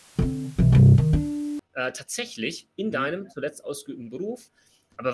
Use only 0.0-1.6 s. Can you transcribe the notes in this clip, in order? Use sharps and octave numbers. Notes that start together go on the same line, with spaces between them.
D3 C4
B1 E3
G2 C3
D#3
D4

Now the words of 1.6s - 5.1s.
äh, tatsächlich in mhm. deinem zuletzt ausgeübten Beruf, aber